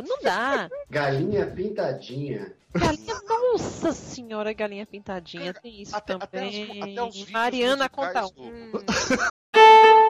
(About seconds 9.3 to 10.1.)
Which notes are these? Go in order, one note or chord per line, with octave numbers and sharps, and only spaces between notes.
A4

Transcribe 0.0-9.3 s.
Não dá. Galinha pintadinha. Galinha, nossa senhora, galinha pintadinha, tem isso até- até também. os- até os Mariana conta musicais do-